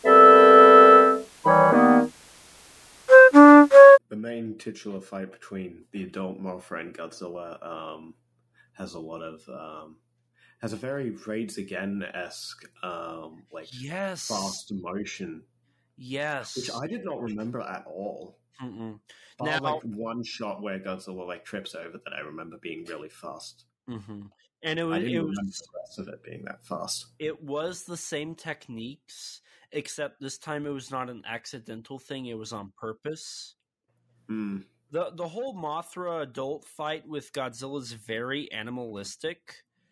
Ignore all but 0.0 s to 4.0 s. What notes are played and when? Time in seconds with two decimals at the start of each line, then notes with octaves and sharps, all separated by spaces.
0.05 G3 B3 C4 A4 A#4 E5
1.45 D#2 D#3 E3 G3 C#5 B5
1.72 D#3 G3 A#3 B3
3.10 C5
3.33 D4
3.72 C#5